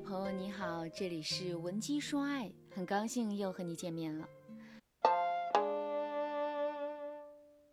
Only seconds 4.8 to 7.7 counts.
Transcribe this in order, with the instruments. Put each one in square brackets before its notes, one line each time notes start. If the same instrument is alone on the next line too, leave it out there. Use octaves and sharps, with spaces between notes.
[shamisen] F3 A5 [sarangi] F5
[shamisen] G#3 [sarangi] D4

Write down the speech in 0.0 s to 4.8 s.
朋友你好，这里是文姬说爱，很高兴又和你见面了。